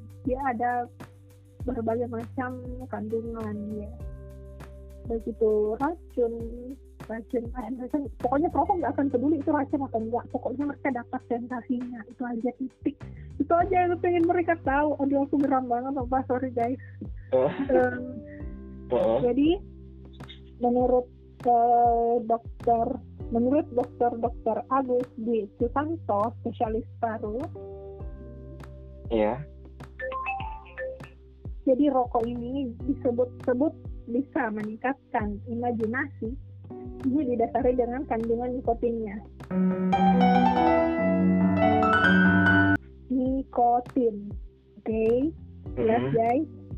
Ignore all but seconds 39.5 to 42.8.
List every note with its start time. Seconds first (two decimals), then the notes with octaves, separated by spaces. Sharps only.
39.51 F#3
39.71 F#3
39.92 F#3 G5
40.07 G5
40.13 B3
40.21 F#5
40.35 B3 G5
40.46 A5
40.56 E4 F#5
40.67 E5
40.77 E4
40.98 F#2
41.19 F#3
41.40 G2
41.57 E5
41.62 A3 F#5
41.72 F#5
41.83 G2 E6
41.93 F#6
42.04 F#3 G6
42.25 G2
42.46 G2 F#6